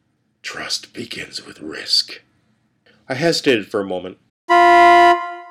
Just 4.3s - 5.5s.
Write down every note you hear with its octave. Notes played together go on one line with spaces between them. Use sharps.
F4 B5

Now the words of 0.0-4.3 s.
Trust begins with risk. I hesitated for a moment.